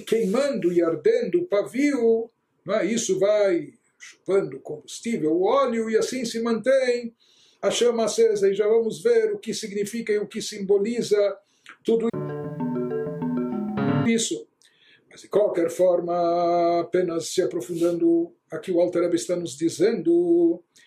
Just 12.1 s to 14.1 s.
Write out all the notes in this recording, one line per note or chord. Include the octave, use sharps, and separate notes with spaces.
D3 F#4
A4
E3
B3
F#4
A4
E3
B3
F#4
G#3
G#3
C#3
D3 B3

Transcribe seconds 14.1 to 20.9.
isso. Mas de qualquer forma, apenas se aprofundando, aqui o Alter está nos dizendo